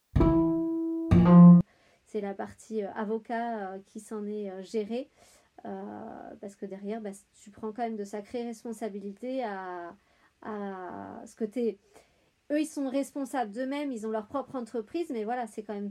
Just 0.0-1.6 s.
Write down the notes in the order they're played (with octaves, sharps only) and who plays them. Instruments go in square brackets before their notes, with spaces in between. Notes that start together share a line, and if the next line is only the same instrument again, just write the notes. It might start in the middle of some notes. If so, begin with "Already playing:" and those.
[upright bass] D3
[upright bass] E3 [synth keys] E4
[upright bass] F3
E3
F3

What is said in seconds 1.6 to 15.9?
c'est la partie avocat qui s'en est gérée. parce que derrière, bah, tu prends quand même de sacrées responsabilités à, à ce que tu eux, ils sont responsables d'eux-mêmes, ils ont leur propre entreprise, mais voilà, c'est quand même